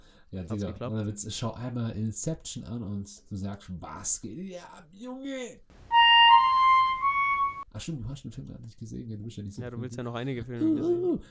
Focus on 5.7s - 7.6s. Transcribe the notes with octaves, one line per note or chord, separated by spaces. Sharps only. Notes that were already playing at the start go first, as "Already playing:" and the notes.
A#5
C6
C#6